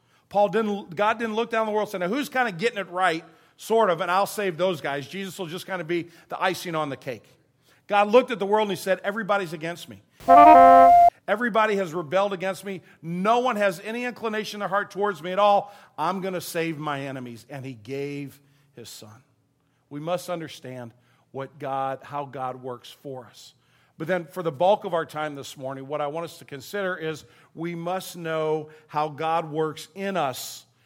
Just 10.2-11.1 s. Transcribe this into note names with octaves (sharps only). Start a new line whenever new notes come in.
C4 F5
D4
D#4
C4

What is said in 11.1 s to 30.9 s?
Everybody has rebelled against me. No one has any inclination in their heart towards me at all. I'm going to save my enemies. And he gave his son. We must understand what God, how God works for us. But then, for the bulk of our time this morning, what I want us to consider is we must know how God works in us